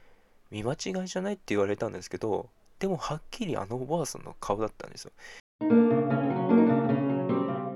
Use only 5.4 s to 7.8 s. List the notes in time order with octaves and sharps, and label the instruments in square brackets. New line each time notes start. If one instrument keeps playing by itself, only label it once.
[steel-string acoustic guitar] D#4
A#3 D4
C#3
C#3 C#4
C4
F#3
C#4
A#3 D4
D#4
C#3 D4
C4
C#3 C#4
F#3
G3 C4
C#3